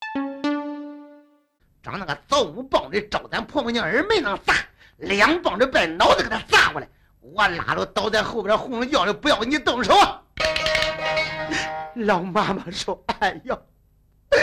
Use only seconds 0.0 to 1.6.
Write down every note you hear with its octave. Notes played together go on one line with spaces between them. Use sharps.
A5
C#4
D4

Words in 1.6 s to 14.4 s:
长那个枣木棒的照咱婆婆娘耳门上砸，两棒子把脑袋给他砸过来，我拉着倒在后边哄着叫的，不要你动手。老妈妈说：“哎呀，